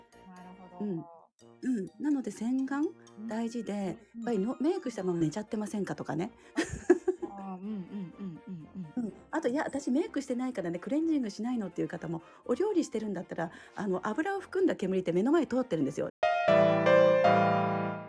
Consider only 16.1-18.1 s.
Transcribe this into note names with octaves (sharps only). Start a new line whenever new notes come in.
D#5 F5
A2 E3 G3 D5 E5
C5 D5
A2 E3 G3 D#5 F5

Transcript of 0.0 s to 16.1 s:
なるほど。うんうん、なので洗顔大事で、やっぱりのメイクしたまま寝ちゃってませんかとかね、あーうんうんうんうんうん。うん、あといや私メイクしてないからねクレンジングしないのっていう方もお料理してるんだったらあの油を含んだ煙って目の前通ってるんですよ。